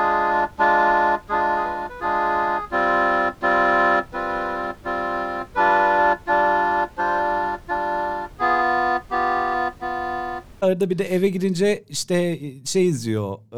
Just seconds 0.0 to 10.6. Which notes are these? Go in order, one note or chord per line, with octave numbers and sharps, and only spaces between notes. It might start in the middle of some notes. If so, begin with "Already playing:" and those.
Already playing: G#3 D4 F4 G#4
G#3 D4 F4
G#3 D4 F4 G#4
G#4
B4
B4
G#3 D4 F4 G#4
G3 C4 F4
G3 C4 F4
G3 C4 F4 B4
G3 C4 F4
G3 D4 F4 B4
G3 D4 F4
G3 D4 F4 C5
G3 D4 F4
B3 F4 G#4
B3 F4 G4
B3 F4